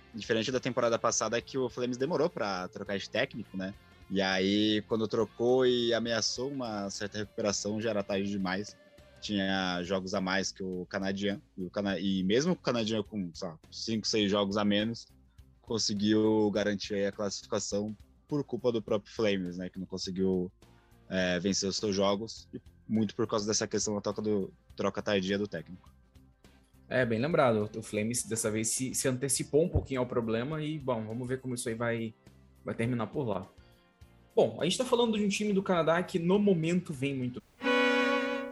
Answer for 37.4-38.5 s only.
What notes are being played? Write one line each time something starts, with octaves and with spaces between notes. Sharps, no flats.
B3 C#4 B4 C#5 D5